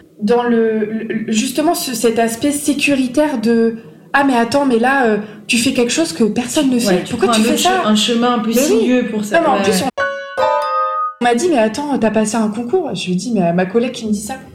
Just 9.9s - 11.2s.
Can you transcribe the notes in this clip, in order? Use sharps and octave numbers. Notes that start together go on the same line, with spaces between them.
C#5 F#6
C5 D5 D#5 A5 B5 D#6
D#6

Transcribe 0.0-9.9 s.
dans le, justement cet aspect sécuritaire de ah mais attends mais là euh, tu fais quelque chose que personne ne fait pourquoi tu fais ça un chemin un peu sinueux pour ça non, mais en plus on